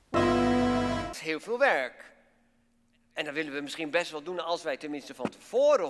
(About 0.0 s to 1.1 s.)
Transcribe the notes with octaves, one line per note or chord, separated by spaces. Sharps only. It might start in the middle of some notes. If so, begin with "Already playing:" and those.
G1 B3 E4 F4 D#5 E5